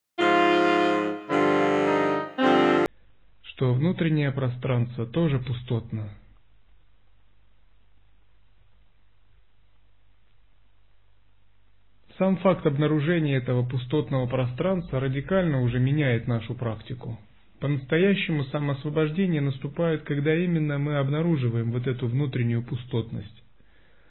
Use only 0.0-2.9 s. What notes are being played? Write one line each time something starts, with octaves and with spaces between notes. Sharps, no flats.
G#2 F3 F4
G2 D3 F3 F4
D#4
G2 D3 F3 C4